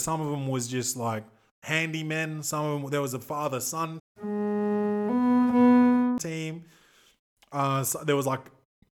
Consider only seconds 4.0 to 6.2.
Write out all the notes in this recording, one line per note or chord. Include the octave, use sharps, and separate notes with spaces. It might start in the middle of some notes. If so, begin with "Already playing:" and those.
G#3
B3
B3